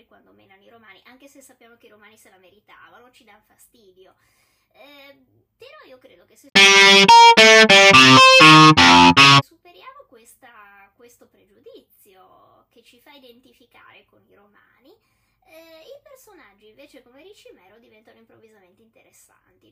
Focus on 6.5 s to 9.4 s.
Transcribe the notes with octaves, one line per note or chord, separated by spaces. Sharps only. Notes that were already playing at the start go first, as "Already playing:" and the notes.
G3
A#4
A3
G3
C3
C5
D#3
F2
C#3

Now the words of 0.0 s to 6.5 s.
quando menano i romani, anche se sappiamo che i romani se la meritavano, ci danno fastidio. Eh, però io credo che se